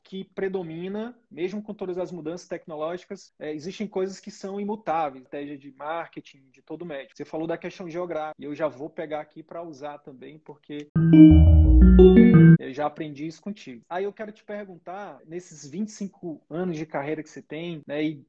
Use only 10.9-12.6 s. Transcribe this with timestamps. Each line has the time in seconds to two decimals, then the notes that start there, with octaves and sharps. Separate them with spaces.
10.96 E3
11.13 D#4
11.31 D#2
11.47 D#2
11.65 A#1
11.81 F#3
11.99 F#4
12.16 A#3
12.34 E3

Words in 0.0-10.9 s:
que predomina, mesmo com todas as mudanças tecnológicas, é, existem coisas que são imutáveis, estratégia de marketing de todo médico. Você falou da questão geográfica, e eu já vou pegar aqui para usar também, porque